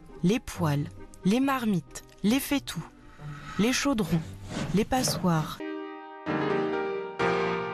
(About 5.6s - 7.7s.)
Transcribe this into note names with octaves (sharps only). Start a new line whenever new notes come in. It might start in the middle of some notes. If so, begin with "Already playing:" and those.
Already playing: D#4 G4
F2 D3 G3 A#3 D#4
G#4
D#4 G4
G4 A#4
C2 A#2 F3 G4 A#4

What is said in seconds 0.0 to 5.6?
les poêles, les marmites, les fétous, les chaudrons, les passoires,